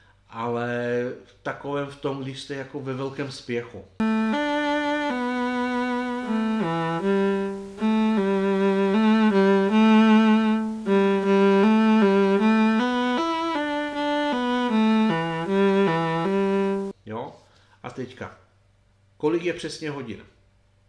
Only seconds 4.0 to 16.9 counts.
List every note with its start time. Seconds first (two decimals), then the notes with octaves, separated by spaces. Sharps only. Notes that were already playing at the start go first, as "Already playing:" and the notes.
Already playing: A3
4.33 D4
5.10 B3
6.25 A3
6.63 E3
7.02 G3
7.79 A3
8.17 G3
8.94 A3
9.33 G3
9.71 A3
10.86 G3
11.25 G3
11.63 A3
12.02 G3
12.40 A3
12.79 B3
13.18 E4
13.55 D4
13.94 D4
14.33 B3
14.71 A3
15.10 E3
15.48 G3
15.87 E3
16.25 G3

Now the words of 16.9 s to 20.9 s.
Jo? A teďka, kolik je přesně hodin?